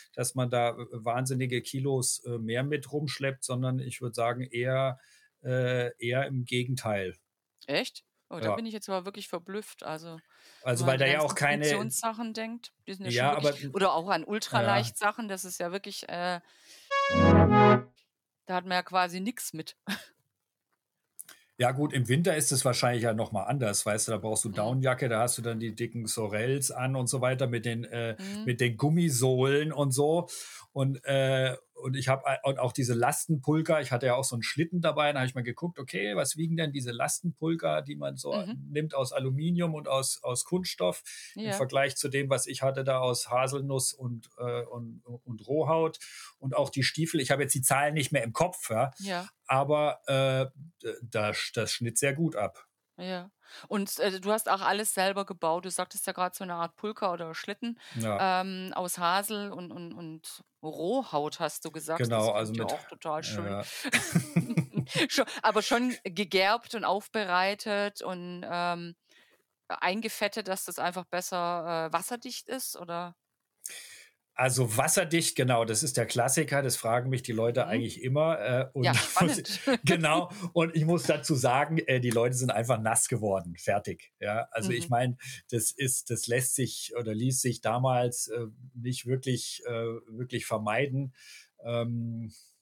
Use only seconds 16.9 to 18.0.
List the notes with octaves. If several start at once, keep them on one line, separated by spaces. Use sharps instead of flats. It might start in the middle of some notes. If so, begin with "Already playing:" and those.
Already playing: C#5
F#2 E3 G#3 B3
B2 G#3 B3 G#4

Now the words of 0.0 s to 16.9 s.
dass man da wahnsinnige Kilos äh, mehr mit rumschleppt, sondern ich würde sagen eher, äh, eher im Gegenteil. Echt? Oh, da ja. bin ich jetzt aber wirklich verblüfft. Also, also weil da ja auch keine Funktionssachen denkt, die sind ja, ja wirklich, aber, oder auch an Ultraleicht-Sachen, das ist ja wirklich, äh,